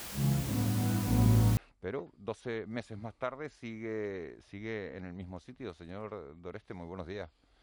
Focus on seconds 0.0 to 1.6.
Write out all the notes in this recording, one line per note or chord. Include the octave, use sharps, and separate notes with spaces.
C#2 C#3 E3
A1 G2 F#3 B3
G2 E3 B3
A1 G2 F#3 B3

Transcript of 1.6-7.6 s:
pero 12 meses más tarde sigue, sigue en el mismo sitio. Señor Doreste, muy buenos días.